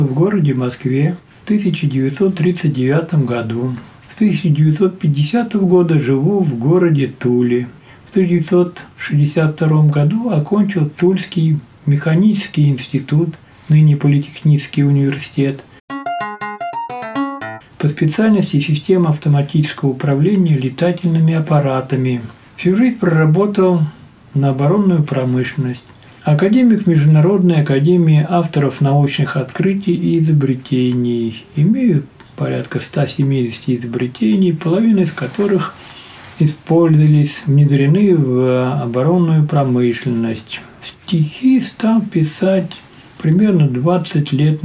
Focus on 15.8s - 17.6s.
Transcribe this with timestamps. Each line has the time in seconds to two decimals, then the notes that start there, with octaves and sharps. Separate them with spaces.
15.90 C#4
16.06 F5
16.20 G#3
16.41 G#3
16.61 F5
16.73 A#5
16.89 B3
17.02 A3
17.15 C#4
17.41 A2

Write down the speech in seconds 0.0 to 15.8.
в городе Москве в 1939 году. С 1950 года живу в городе Туле. В 1962 году окончил Тульский механический институт, ныне Политехнический университет,